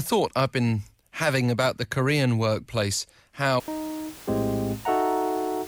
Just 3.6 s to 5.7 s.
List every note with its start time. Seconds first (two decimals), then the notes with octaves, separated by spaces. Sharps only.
3.68 D#4
4.27 A#1 A2 G#3 C4 G4
4.85 D#4 F#4 A4 E5 F#5 A#5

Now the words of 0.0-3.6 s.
thought I've been having about the Korean workplace, how